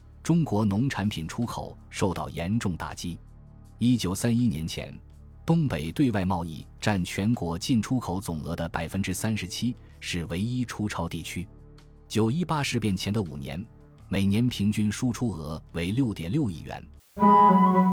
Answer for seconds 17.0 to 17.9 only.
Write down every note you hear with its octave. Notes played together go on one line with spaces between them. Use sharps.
G#3 B5
F#3
C#6
B5